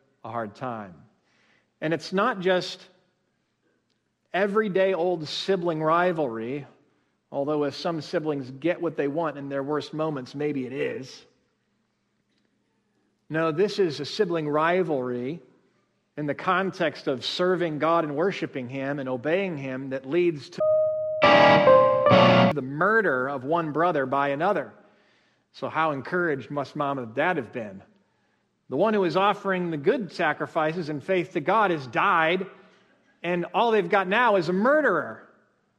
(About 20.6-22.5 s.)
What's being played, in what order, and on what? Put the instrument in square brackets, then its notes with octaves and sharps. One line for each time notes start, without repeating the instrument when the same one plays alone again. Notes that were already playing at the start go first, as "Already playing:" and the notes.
Already playing: [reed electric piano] D#5
[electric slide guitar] D#3 G3 A#3 C#4 E4 [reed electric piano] D5
[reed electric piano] C5
D5
[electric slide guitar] B2 F#3 A3 D4 F4 [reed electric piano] C#5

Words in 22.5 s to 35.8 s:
the murder of one brother by another. So, how encouraged must mom and dad have been? The one who is offering the good sacrifices and faith to God has died, and all they've got now is a murderer.